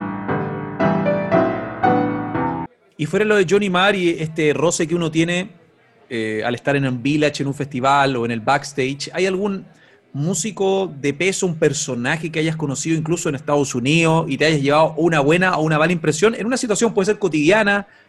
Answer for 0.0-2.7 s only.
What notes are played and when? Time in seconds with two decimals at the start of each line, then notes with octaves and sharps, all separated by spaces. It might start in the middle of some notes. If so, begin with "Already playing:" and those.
Already playing: A1 G2 E3
0.28 A1 G2 D3 G3
0.79 A1 G2 E3 G3 B3 E5
1.06 D5
1.32 B1 A2 F#3 C4 E4 E5
1.83 A1 A2 F#3 B3 D4 F#5
2.34 E2 C3 E3